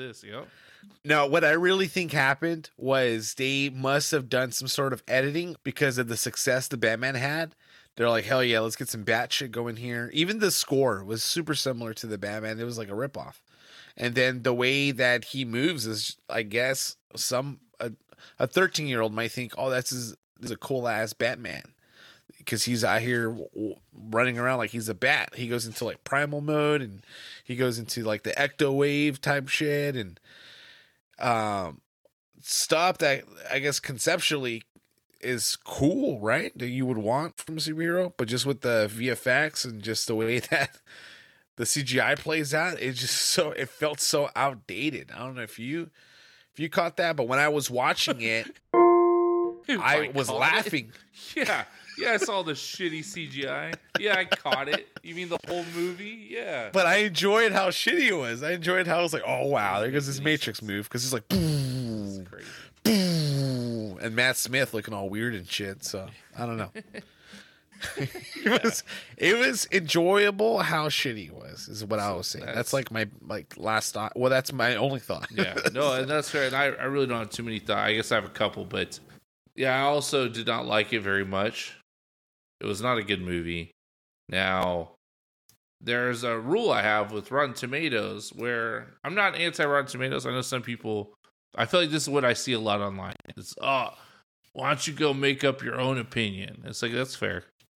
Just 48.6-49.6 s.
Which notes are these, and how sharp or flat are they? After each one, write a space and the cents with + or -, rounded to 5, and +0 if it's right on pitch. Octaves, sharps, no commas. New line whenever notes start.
F4 -5 A#4 +0 C6 +0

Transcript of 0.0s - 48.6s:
this. You know? No, what I really think happened was they must have done some sort of editing because of the success the Batman had. They're like, hell yeah, let's get some bat shit going here. Even the score was super similar to the Batman. It was like a ripoff. and then the way that he moves is, I guess, some a, a 13 year old might think, oh, that's is, is a cool ass Batman because he's out here w- running around like he's a bat. He goes into like primal mode and he goes into like the ecto wave type shit and um stuff that I guess conceptually is cool, right? That you would want from a superhero, but just with the VFX and just the way that the CGI plays out, it just so it felt so outdated. I don't know if you if you caught that, but when I was watching it,